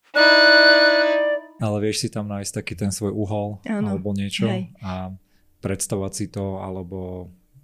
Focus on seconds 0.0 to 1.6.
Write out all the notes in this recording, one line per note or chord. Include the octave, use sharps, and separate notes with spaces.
D#4 E4 D5 F#6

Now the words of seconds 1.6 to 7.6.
Ale vieš si tam nájsť taký ten svoj uhol áno, alebo niečo hej. a predstavovať si to, alebo